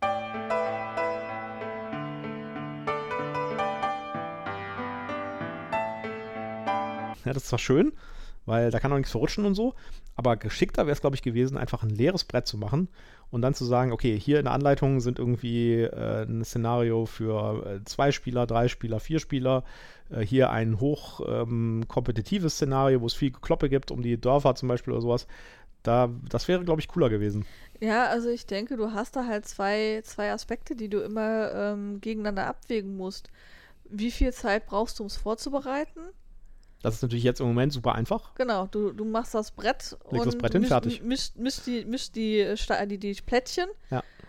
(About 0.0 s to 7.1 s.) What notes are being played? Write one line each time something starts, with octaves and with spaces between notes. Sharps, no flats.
A2 D5 G5
A3
B4 E5
A2
E4 B4 E5
A2
A3
D3
A3
D3
D4 A4 D5
B4
D3
B4
A3
D5 G5
D4 D5 G5
E3
G2
B3
D4
E3
A2 E5 A5
A3
A2
D4 G5 B5
A2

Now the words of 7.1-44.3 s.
Ja, das ist zwar schön, weil da kann auch nichts verrutschen und so, aber geschickter wäre es, glaube ich, gewesen, einfach ein leeres Brett zu machen und dann zu sagen, okay, hier in der Anleitung sind irgendwie äh, ein Szenario für äh, zwei Spieler, drei Spieler, vier Spieler, äh, hier ein hoch ähm, Szenario, wo es viel Kloppe gibt, um die Dörfer zum Beispiel oder sowas. Da, das wäre, glaube ich, cooler gewesen. Ja, also ich denke, du hast da halt zwei, zwei Aspekte, die du immer ähm, gegeneinander abwägen musst. Wie viel Zeit brauchst du, um es vorzubereiten? Das ist natürlich jetzt im Moment super einfach. Genau, du, du machst das Brett Legst und das Brett hin, misch, fertig. Mischst, misch die, misch die, die, die Plättchen ja.